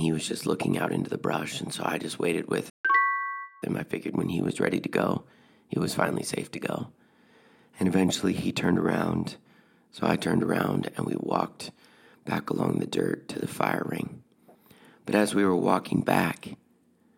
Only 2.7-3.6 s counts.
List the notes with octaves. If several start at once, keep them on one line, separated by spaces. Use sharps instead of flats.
C#6 G6 B6